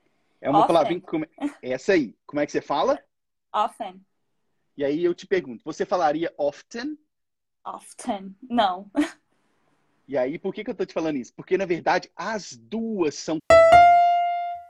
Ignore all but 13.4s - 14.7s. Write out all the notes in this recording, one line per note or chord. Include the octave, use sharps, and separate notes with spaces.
E5
F5